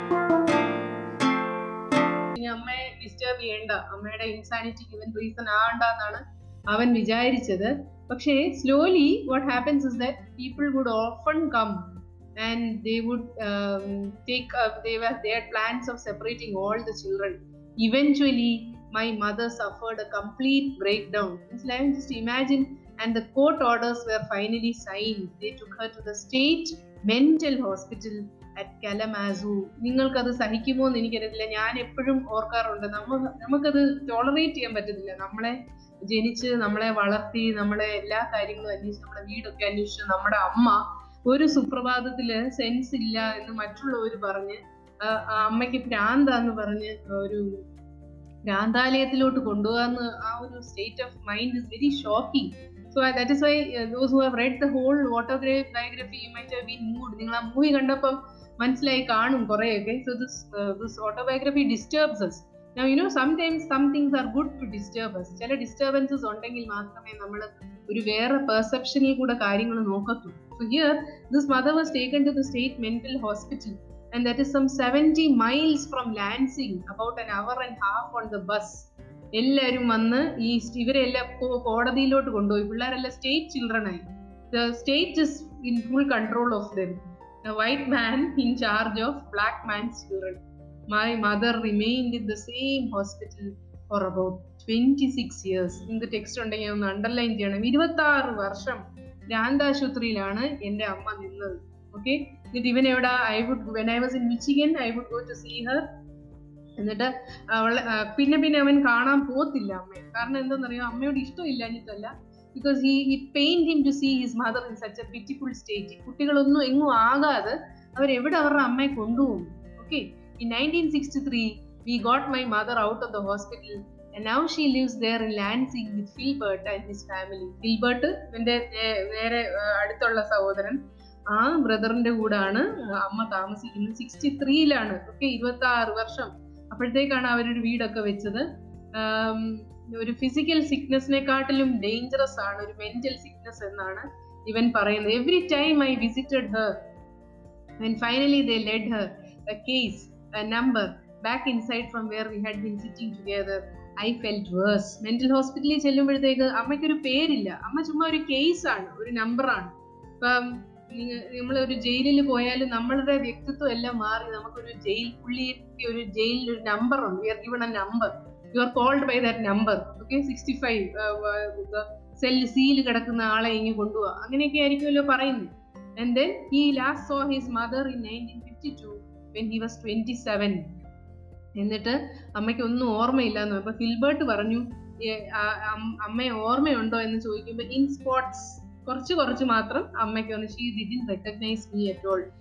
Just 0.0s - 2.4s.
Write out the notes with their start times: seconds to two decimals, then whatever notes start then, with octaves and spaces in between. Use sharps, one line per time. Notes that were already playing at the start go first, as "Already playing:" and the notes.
Already playing: A2 F3 A#3
0.11 F4
0.30 E4
0.47 A2 F3 A#3 D4
1.20 F3 A3 C4
1.92 F3 A3 C4 D4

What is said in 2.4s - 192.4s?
ഇനി അമ്മയെ ഡിസ്റ്റർബ് ചെയ്യേണ്ട അമ്മയുടെ ഇൻസാനിറ്റിക്ക് ഇവൻ റീസൺ ആകണ്ട എന്നാണ് അവൻ വിചാരിച്ചത് പക്ഷേ slowly what happens is that people would often come and they would um, take up they were they had plans of separating all the children eventually my mother suffered a complete breakdown just imagine and the court orders were finally signed they took her to the state mental hospital at Kalamazoo നിങ്ങൾക്കത് സഹിക്കുമോ എന്ന് എനിക്കറിയത്തില്ല. ഞാൻ എപ്പോഴും ഓർക്കാറുണ്ട്. നമ്മ നമുക്കത് tolerate ചെയ്യാൻ പറ്റത്തില്ല. നമ്മളെ ജനിച്ച് നമ്മളെ വളർത്തി നമ്മളെ എല്ലാ കാര്യങ്ങളും അന്വേഷിച്ച് നമ്മുടെ വീടൊക്കെ അന്വേഷിച്ച് നമ്മുടെ അമ്മ ഒരു സുപ്രഭാതത്തിൽ സെൻസ് ഇല്ല എന്ന് മറ്റുള്ളവർ പറഞ്ഞ് അമ്മയ്ക്ക് ഭ്രാന്താന്ന് പറഞ്ഞ് ഒരു ഭ്രാന്താലയത്തിലോട്ട് കൊണ്ടുപോകാന്ന് ആ ഒരു state of mind is very shocking so that is why those who have read the whole autograph biography you might have been moved നിങ്ങൾ ആ മൂവി കണ്ടപ്പം മനസ്സിലായി കാണും കുറേയൊക്കെ. So this this autobiography disturbs us. Now, you know, sometimes some things are good to disturb us. ചില disturbances ഉണ്ടെങ്കിൽ മാത്രമേ നമ്മൾ ഒരു വേറെ പെർസെപ്ഷനിൽ കൂടെ കാര്യങ്ങൾ നോക്കത്തുള്ളൂ. So here this mother was taken to the state mental hospital and that is some seventy miles from Lansing about an hour and half on the bus. എല്ലാവരും വന്ന് ഈ ഇവരെല്ലാം കോടതിയിലോട്ട് കൊണ്ടുപോയി. പിള്ളേരെല്ലാം സ്റ്റേറ്റ് ചിൽഡ്രൻ ആയി. The state is in full control of them white man in charge of black man's children my mother mother remained in the same hospital for about 26 years. ഇന്ന് text ഉണ്ടെങ്കിൽ ഒന്ന് അണ്ടർലൈൻ ചെയ്യണം. ഇരുപത്തി ആറ് വർഷം ഭ്രാന്താശുപത്രിയിലാണ് എന്റെ അമ്മ നിന്നത്. ഓക്കെ എന്നിട്ട് ഇവൻ എവിടെ? I would when I was in Michigan I would go to see her എന്നിട്ട് അവളെ പിന്നെ പിന്നെ അവൻ കാണാൻ പോത്തില്ല അമ്മയെ. കാരണം എന്താണെന്നറിയോ? അമ്മയോട് ഇഷ്ടമില്ലാഞ്ഞിട്ടല്ല. Because he he pain him to see his mother in such a pitiful state കുട്ടികളൊന്നും എങ്ങും ആകാതെ അവരെവിടെ അവരുടെ അമ്മയെ കൊണ്ടുപോകും. Okay in nineteen In 1963, we got my mother out of the hospital. And now she lives there in Lansing with Philbert and his family Philbert, എന്റെ നേരെ അടുത്തുള്ള സഹോദരൻ. ആ ബ്രദറിന്റെ കൂടാണ് അമ്മ താമസിക്കുന്നത്. സിക്സ്റ്റി ത്രീയിലാണ് ഓക്കെ ഇരുപത്തി ആറ് വർഷം. അപ്പോഴത്തേക്കാണ് അവരൊരു വീടൊക്കെ വെച്ചത്. ഒരു ഫിസിക്കൽ സിക്നെസ്സിനെക്കാട്ടിലും ഡേഞ്ചറസ് ആണ്. ഒരു മെന്റൽ സിക്നസ് എന്നാണ് ഇവൻ പറയുന്നത്. Every time I visited her finally the led her case number back inside from where we had been sitting together I felt worse mental ഹോസ്പിറ്റലിൽ ചെല്ലുമ്പോഴത്തേക്ക് അമ്മയ്ക്കൊരു പേരില്ല. അമ്മ ചുമ്മാ ഒരു കേസാണ് ഒരു നമ്പറാണ് ഇപ്പം നമ്മൾ ഒരു ജയിലിൽ പോയാലും നമ്മളുടെ വ്യക്തിത്വം എല്ലാം മാറി. നമുക്കൊരു ജയിൽ പുള്ളിക്ക് ഒരു ജയിലിൽ ഒരു നമ്പർ ഉണ്ട്. You are given a number you are called by that number okay sixty five cell seal കിടക്കുന്ന ആളെ ഇങ്ങ് കൊണ്ടുപോവാ അങ്ങനെയൊക്കെ ആയിരിക്കുമല്ലോ പറയുന്നത് And then he last saw his mother in 1952 when he was 27. എന്നിട്ട് അമ്മയ്ക്ക് ഒന്നും ഓർമ്മയില്ലാന്ന്. അപ്പൊ ഫിൽബർട്ട് പറഞ്ഞു അമ്മയെ ഓർമ്മയുണ്ടോ? എന്ന് ചോദിക്കുമ്പോൾ ഇൻ സ്പോട്സ് കുറച്ച് കുറച്ച് മാത്രം അമ്മയ്ക്ക് ഒന്ന് she didn't recognize me at all